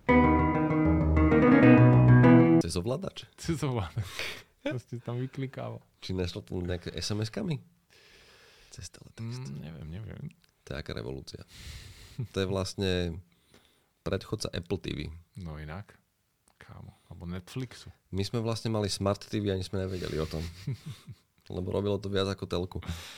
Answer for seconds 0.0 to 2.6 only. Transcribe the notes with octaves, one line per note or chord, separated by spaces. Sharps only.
D#2 B3
D#3
D#3
D#3
D#3
E2
D#2
D#3
D#3 A#3
B3
D#3 A#3 C#4
B2 B3 D#4
B2
B1
B2
E3 B3
E3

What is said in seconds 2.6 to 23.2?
Cez ovládač? Cez ovládač. Proste tam vyklikával. Či nešlo to nejaké SMS-kami? Cez teletext? Mm, neviem, neviem. To je aká revolúcia. To je vlastne predchodca Apple TV. No inak. Kámo. Alebo Netflixu. My sme vlastne mali Smart TV, ani sme nevedeli o tom. Lebo robilo to viac ako telku.